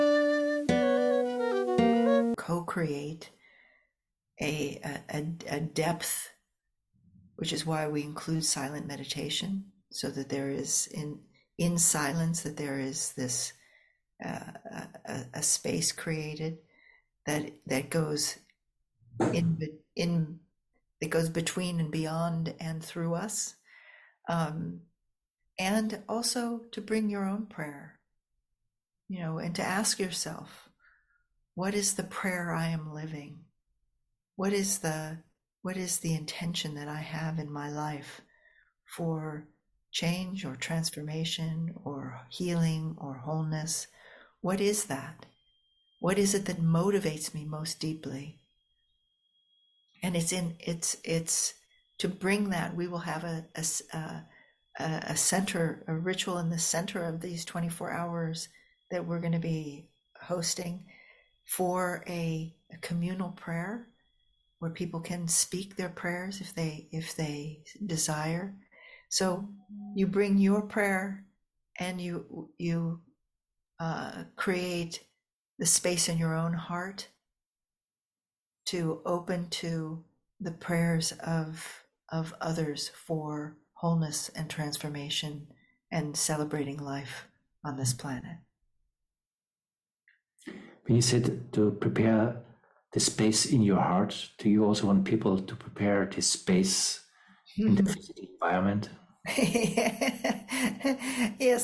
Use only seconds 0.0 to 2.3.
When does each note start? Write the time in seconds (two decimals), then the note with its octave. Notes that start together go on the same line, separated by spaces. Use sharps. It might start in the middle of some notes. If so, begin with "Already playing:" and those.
Already playing: D4 D5
0.68 B3 D5
0.82 C#5
0.97 D5
1.10 C#5
1.23 B4
1.38 A#4
1.51 G4
1.65 F#4
1.78 A#3 G4
1.93 B4
2.06 C#5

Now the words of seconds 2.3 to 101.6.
co-create a, a a depth, which is why we include silent meditation, so that there is in in silence that there is this uh, a, a space created that that goes in in that goes between and beyond and through us. Um, and also to bring your own prayer, you know, and to ask yourself, what is the prayer I am living? What is the, what is the intention that I have in my life for change or transformation or healing or wholeness? What is that? What is it that motivates me most deeply? And it's in, it's, it's to bring that, we will have a, a, a, center, a ritual in the center of these 24 hours that we're going to be hosting for a, a communal prayer where people can speak their prayers if they, if they desire. So you bring your prayer and you, you, uh, create the space in your own heart to open to the prayers of of others for wholeness and transformation and celebrating life on this planet. When you said to prepare the space in your heart, do you also want people to prepare this space in the physical environment? yes,